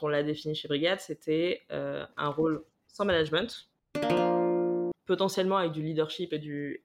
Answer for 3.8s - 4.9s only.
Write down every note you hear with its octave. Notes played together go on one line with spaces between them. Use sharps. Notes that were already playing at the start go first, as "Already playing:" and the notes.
D4
A#3
F3
F4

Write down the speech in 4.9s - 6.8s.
potentiellement avec du leadership et du,